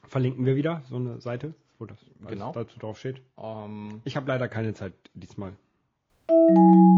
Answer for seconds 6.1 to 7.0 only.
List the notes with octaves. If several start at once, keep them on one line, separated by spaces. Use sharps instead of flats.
E4 E5
F#3
G#5
F#3 G#5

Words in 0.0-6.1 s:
Verlinken wir wieder so eine Seite, wo das Genau. dazu drauf steht. Ähm, Ich habe leider keine Zeit diesmal,